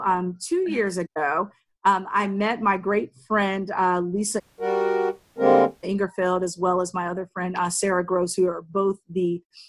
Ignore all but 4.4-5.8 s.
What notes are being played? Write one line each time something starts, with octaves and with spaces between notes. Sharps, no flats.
G3 F#4 A#4
D3 G3 G#3 A#3 C4 A#4